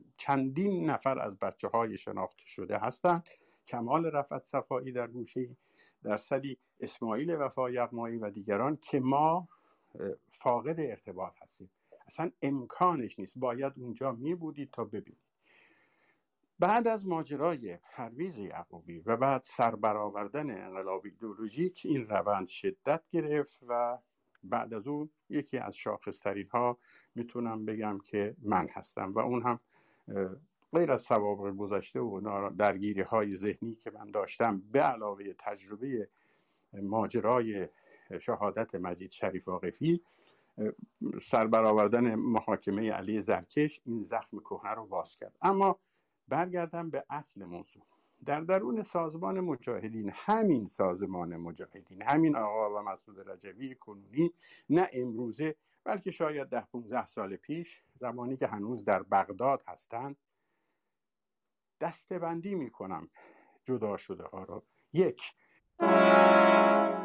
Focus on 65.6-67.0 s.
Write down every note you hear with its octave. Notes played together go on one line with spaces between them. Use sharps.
F#3 G#3 C#4 E4 F4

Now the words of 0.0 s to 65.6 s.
چندین نفر از بچه های شناخته شده هستند. کمال رفت صفایی در گوشه درصدی اسماعیل وفا یغمایی و دیگران که ما فاقد ارتباط هستیم. اصلا امکانش نیست. باید اونجا می بودید تا ببینید. بعد از ماجرای پرویز یعقوبی و بعد سربرآوردن انقلاب ایدولوژیک این روند شدت گرفت و بعد از اون یکی از شاخصترین ها می‌تونم بگم که من هستم و اون هم غیر از سوابق گذشته و درگیری های ذهنی که من داشتم به علاوه تجربه ماجرای شهادت مجید شریف واقفی سربرآوردن محاکمه علی زرکش این زخم کهنه رو باز کرد. اما برگردم به اصل موضوع. در درون سازمان مجاهدین همین سازمان مجاهدین همین آقا و مسعود رجوی کنونی نه امروزه بلکه شاید ده 15 سال پیش زمانی که هنوز در بغداد هستند. دستبندی می‌کنم جدا شده ها را. یک